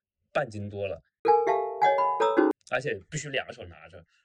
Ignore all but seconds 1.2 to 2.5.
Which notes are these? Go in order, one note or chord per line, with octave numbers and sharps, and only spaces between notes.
A4 A#4 G#5
G4 E5 F5 A5
C#5 D#5 F#5 G#5
B5
A4 B4 C#5 A#5 D#6 E6
C#4 D#4 F#4 G#4 C5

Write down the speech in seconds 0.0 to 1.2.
半斤多了，